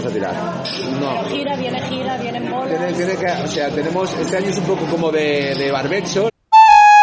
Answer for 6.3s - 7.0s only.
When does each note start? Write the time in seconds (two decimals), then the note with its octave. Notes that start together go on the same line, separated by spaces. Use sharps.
6.53 A5
6.68 G#5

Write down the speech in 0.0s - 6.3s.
a tirar. No. Pero gira, viene gira, vienen bolas. Tiene, tiene que, o sea, tenemos, este año es un poco como de, de barbecho,